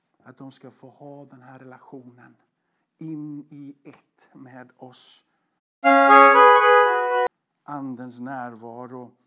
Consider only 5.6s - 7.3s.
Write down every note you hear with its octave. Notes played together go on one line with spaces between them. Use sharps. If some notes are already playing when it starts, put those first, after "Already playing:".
C#4 F5 F6
G#4 C#5 C#6
G#4 B4 B5
C#6
G#4 B4 B5
F#4
F#4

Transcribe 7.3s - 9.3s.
Andens närvaro.